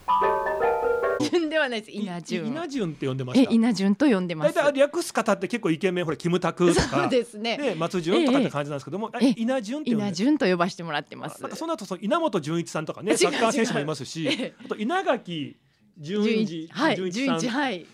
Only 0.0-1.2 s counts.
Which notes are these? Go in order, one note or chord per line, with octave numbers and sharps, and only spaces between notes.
A5 B5 D6 D#6
F#4 G4 A4 C#5 D#5 A5
D#5 A#5
A#4 B4 D#5 F5 G#5 A5
A#4 B4
G4 G#4 B4 C#5 D5 E5